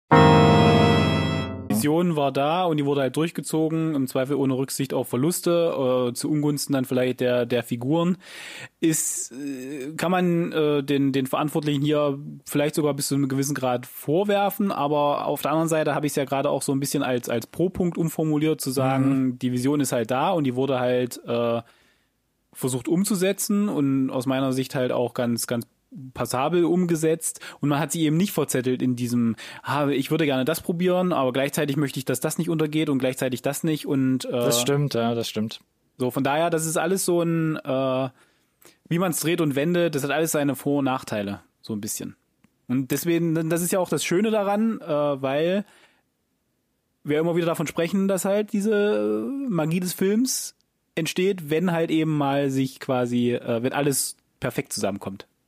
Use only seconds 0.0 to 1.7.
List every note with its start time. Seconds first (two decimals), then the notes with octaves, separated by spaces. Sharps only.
0.12 F#2 A2 C3 D#3 G#3 A#3 C4 E5